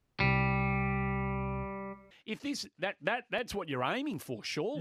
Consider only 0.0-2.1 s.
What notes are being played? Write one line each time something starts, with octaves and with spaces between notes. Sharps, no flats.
C2 C3 G3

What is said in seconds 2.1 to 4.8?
If this that that that's what you're aiming for, sure.